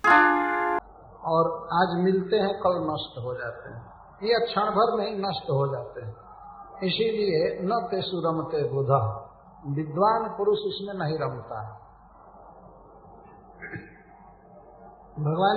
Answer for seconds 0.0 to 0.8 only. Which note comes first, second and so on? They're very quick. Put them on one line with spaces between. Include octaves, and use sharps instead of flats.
G#4 F4 D4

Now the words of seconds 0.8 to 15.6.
और आज मिलते हैं, कल नष्ट हो जाते हैं। ये क्षण भर में ही नष्ट हो जाते हैं। इसीलिए न तेसु रमते बुधा। विद्वान पुरुष इसमें नहीं रमता भगवान